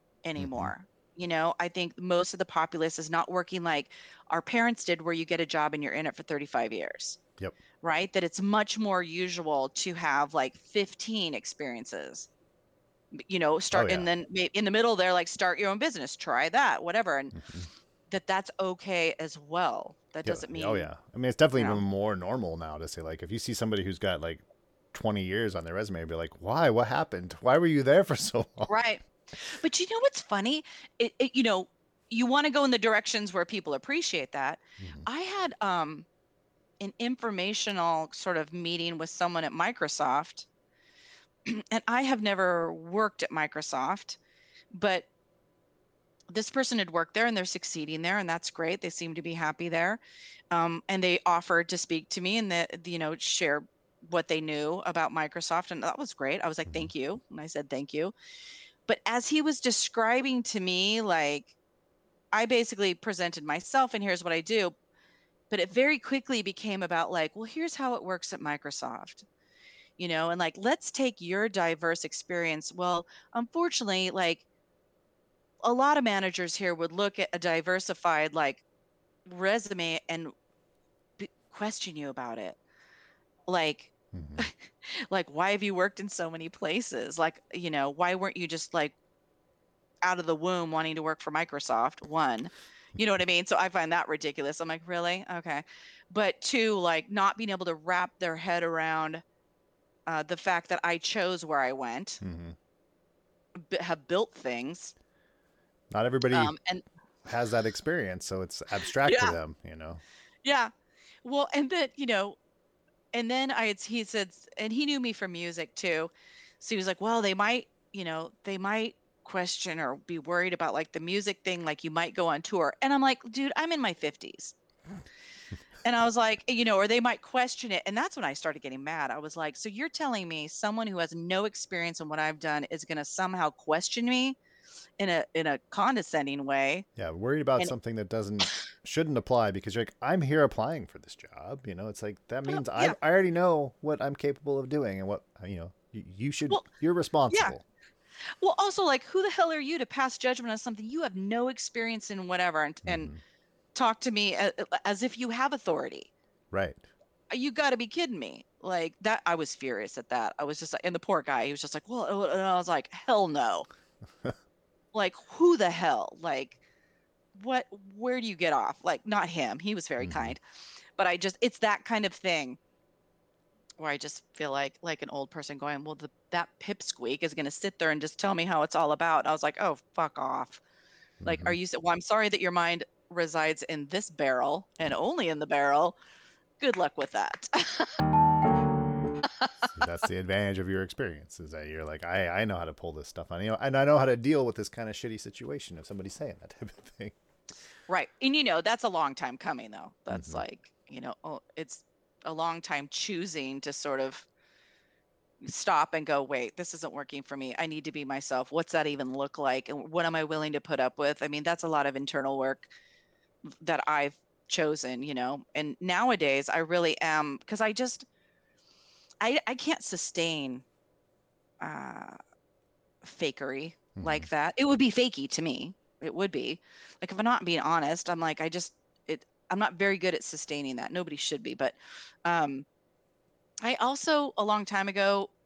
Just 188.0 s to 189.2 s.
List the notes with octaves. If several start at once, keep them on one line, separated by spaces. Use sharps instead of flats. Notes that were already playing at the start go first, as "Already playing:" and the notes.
Already playing: D#2 D#3 G3 G5
A5
D2 D3 F#3 A#3 G5
D3